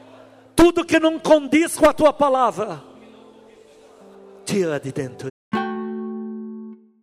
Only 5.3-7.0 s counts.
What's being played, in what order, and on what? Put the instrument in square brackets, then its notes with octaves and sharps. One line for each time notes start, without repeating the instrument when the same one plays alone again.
[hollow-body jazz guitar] A3 F#4 G5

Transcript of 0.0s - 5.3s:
Tudo que não condiz com a tua palavra. Tira de dentro